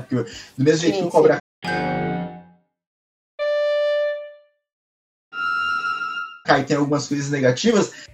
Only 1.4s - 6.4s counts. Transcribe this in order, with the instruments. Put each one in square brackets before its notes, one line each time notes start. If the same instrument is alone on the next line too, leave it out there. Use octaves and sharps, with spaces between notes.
[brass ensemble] G1 [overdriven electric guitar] F2 [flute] F#5 [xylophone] G#5 G6
[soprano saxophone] D5
[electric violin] E6 F6